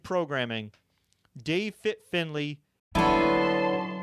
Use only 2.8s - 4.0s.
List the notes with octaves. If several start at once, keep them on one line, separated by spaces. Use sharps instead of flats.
D3 F#3 A#3 B3 C#4 E4 A5 C6